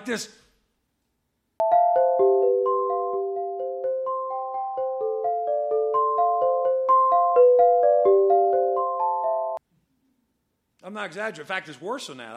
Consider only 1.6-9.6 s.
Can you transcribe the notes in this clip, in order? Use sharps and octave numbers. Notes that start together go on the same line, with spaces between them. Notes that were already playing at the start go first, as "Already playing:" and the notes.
Already playing: E5 A5
F5
C5
G4
B4
C6
F5
G4
F5
C5
C5
C6
G5
G5
C5
A4
F5
D5
A4
C6
F5
C5
C5
C6
F5
B4
F5
D5
G4
F5
C5
C6
A5
E5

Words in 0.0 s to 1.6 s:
this.